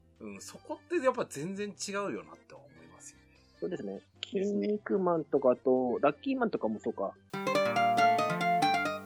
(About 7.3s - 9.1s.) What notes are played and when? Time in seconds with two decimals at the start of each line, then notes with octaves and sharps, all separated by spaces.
7.33 G3
7.47 C5
7.55 D5
7.65 A#2
7.76 F5
7.97 A3 F5
8.18 D#5
8.30 F3
8.41 F5
8.62 G2 G5
8.74 F5
8.85 D#5